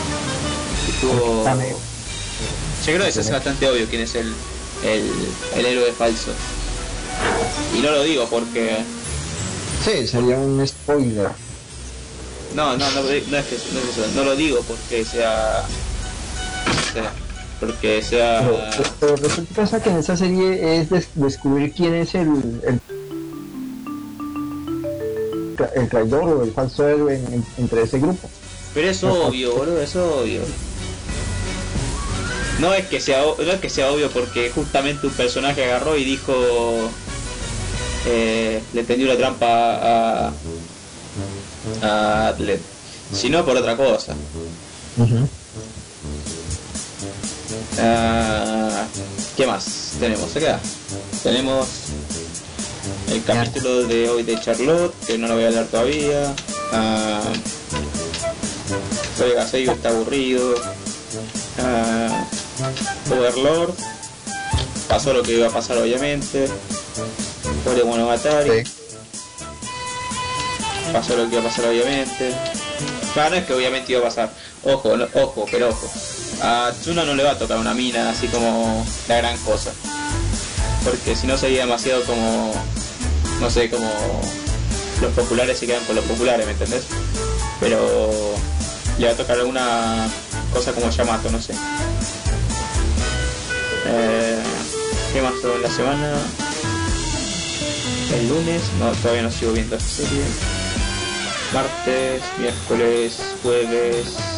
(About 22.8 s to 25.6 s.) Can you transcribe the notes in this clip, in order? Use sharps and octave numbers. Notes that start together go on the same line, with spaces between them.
D3 G4
D3
E4
D3
D4
G3
A3 C4
A3
A2 D4
A3
E2 D4
C3 D4
E2 D4
C3 E4
G2 D5
A3 A4
A3 A4
E3 E4